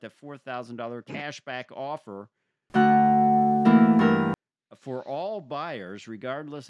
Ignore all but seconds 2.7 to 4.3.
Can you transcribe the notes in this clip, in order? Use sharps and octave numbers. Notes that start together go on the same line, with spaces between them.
D3 A3 F#4 F#5 A#5 F#6
E3 A3 A#3 E4 A#4
G2 E3 A#4 E5 G6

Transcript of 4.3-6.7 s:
for all buyers, regardless